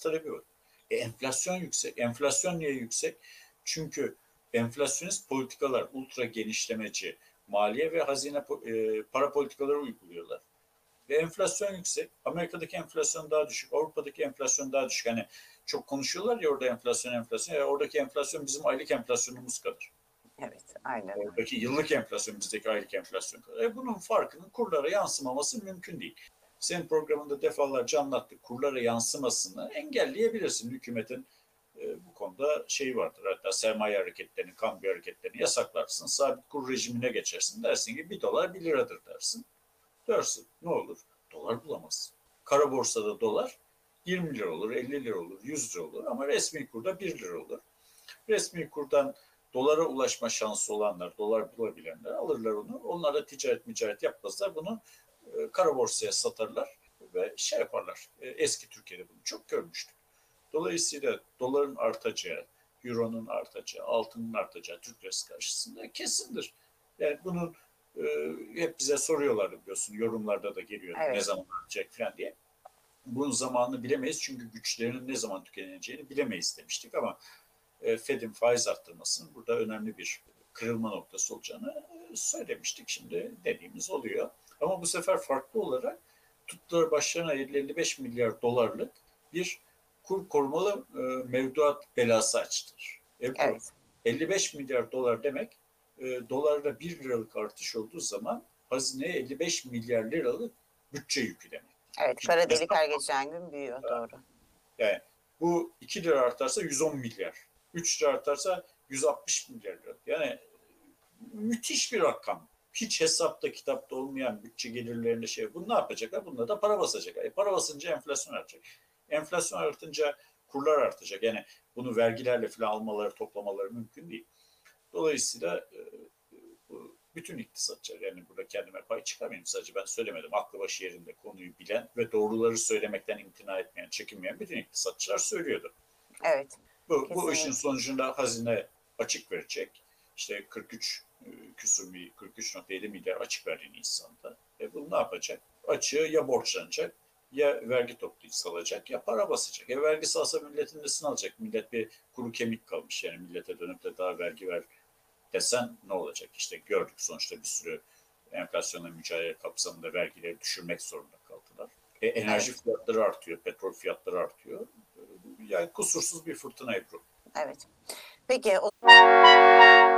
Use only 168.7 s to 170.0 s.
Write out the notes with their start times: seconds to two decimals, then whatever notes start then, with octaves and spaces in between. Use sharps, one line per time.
168.85 A#3 C#4 F#4 A#5
169.21 B5
169.56 A#5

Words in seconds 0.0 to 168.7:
talebi var. E, enflasyon yüksek. Enflasyon niye yüksek? Çünkü enflasyonist politikalar ultra genişlemeci, maliye ve hazine e, para politikaları uyguluyorlar. Ve enflasyon yüksek. Amerika'daki enflasyon daha düşük. Avrupa'daki enflasyon daha düşük. Hani çok konuşuyorlar ya orada enflasyon enflasyon. Ya oradaki enflasyon bizim aylık enflasyonumuz kadar. Evet, aynen. Oradaki yıllık enflasyon bizdeki aylık enflasyon kadar. E bunun farkının kurlara yansımaması mümkün değil. Senin programında defalarca anlattık. Kurlara yansımasını engelleyebilirsin. Hükümetin e, bu konuda şey vardır. Hatta sermaye hareketlerini, kambiyo hareketlerini yasaklarsın. Sabit kur rejimine geçersin. Dersin ki bir dolar bir liradır dersin. Dersin ne olur? Dolar bulamazsın. Kara borsada dolar 20 lira olur, 50 lira olur, 100 lira olur ama resmi kurda 1 lira olur. Resmi kurdan dolara ulaşma şansı olanlar, dolar bulabilenler alırlar onu. Onlar da ticaret ticaret yapmazlar. Bunu e, kara borsaya satarlar ve şey yaparlar. E, eski Türkiye'de bunu çok görmüştük. Dolayısıyla doların artacağı, euronun artacağı, altının artacağı Türk lirası karşısında kesindir. Yani bunun e, hep bize soruyorlar biliyorsun yorumlarda da geliyor Evet. ne zaman artacak falan diye. Bunun zamanını bilemeyiz çünkü güçlerinin ne zaman tükeneceğini bilemeyiz demiştik ama e, Fed'in faiz arttırmasının burada önemli bir kırılma noktası olacağını e, söylemiştik. Şimdi dediğimiz oluyor. Ama bu sefer farklı olarak tuttular başlarına 50-55 milyar dolarlık bir kur korumalı e, mevduat belası açtılar. E, Evet. 55 milyar dolar demek e, dolarda 1 liralık artış olduğu zaman hazineye 55 milyar liralık bütçe yükü demek. Evet. Kara delik her geçen gün büyüyor. Doğru. Yani bu 2 lira artarsa 110 milyar. 3 lira artarsa 160 milyar lira. Yani müthiş bir rakam. Hiç hesapta kitapta olmayan bütçe gelirlerinde şey. Bu ne yapacaklar? Bununla da para basacak. E, para basınca enflasyon artacak. Enflasyon artınca kurlar artacak. Yani bunu vergilerle falan almaları, toplamaları mümkün değil. Dolayısıyla e, bütün iktisatçılar yani burada kendime pay çıkarmayayım sadece ben söylemedim. Aklı başı yerinde konuyu bilen ve doğruları söylemekten imtina etmeyen, çekinmeyen bütün iktisatçılar söylüyordu. Evet. Bu, bu işin sonucunda hazine açık verecek. İşte 43 e, küsur bir 43.7 milyar açık verdi Nisan'da. E bunu ne yapacak? Açığı ya borçlanacak ya vergi salacak ya para basacak. Ya vergi salsa milletin nesini alacak? Millet bir kuru kemik kalmış yani millete dönüp de daha vergi ver desen ne olacak? İşte gördük sonuçta bir sürü enflasyonla mücadele kapsamında vergileri düşürmek zorunda kaldılar. E, enerji fiyatları artıyor, petrol fiyatları artıyor. Yani kusursuz bir fırtına Ebru. Evet. Peki o